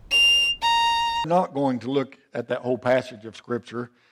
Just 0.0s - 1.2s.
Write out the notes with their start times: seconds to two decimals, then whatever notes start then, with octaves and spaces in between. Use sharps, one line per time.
0.11 F7
0.62 A#5